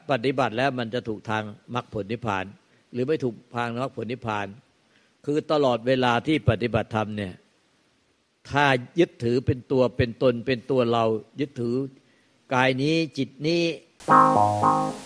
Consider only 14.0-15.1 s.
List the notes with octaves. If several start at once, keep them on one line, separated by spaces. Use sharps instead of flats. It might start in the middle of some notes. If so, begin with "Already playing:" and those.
D#3 G#3 C4
G#2
D#3 G#3 C4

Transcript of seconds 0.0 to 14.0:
ปฏิบัติแล้วมันจะถูกทางมรรคผลนิพพานหรือไม่ถูกทางมรรคผลนิพพานคือตลอดเวลาที่ปฏิบัติธรรมเนี่ยถ้ายึดถือเป็นตัวเป็นตนเป็นตัวเรายึดถือกายนี้จิตนี้